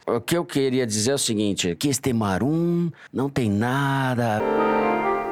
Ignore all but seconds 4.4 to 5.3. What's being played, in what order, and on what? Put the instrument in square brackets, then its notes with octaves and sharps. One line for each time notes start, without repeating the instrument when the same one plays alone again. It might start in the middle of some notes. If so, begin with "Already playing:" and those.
Already playing: [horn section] D3 A3 C4 G4 A#4
[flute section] D#4
D#4
F4
G4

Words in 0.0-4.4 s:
O que eu queria dizer é o seguinte: que este Marum não tem nada a